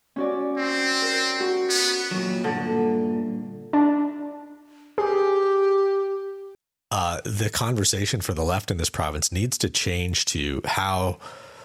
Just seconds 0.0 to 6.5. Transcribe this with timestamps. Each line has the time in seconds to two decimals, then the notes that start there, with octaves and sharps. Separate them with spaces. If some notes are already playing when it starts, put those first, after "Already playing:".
0.16 C#4 F#4 D5
0.58 C4
1.02 A#4
1.40 F#4
1.70 B3
2.11 A#2 F#3
2.44 G2 A#2 D3
3.73 D4
4.98 G4 G#4